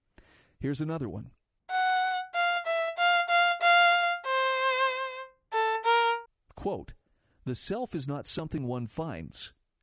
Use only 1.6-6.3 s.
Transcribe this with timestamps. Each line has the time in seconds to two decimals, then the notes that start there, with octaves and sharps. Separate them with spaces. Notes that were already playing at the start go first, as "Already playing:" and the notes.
1.71 F#5
2.35 F5
2.66 E5
2.98 F5
3.30 F5
3.62 F5
4.26 C5
5.53 A4
5.85 A#4